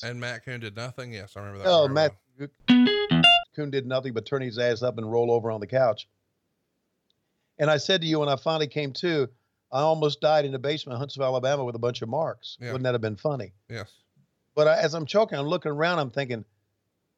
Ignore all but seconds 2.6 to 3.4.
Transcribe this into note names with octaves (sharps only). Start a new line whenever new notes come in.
B3
G#4
E2
F5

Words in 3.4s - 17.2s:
Coon did nothing but turn his ass up and roll over on the couch. And I said to you when I finally came to, I almost died in the basement of Huntsville, Alabama with a bunch of marks. Yeah. Wouldn't that have been funny? Yes. But I, as I'm choking, I'm looking around, I'm thinking,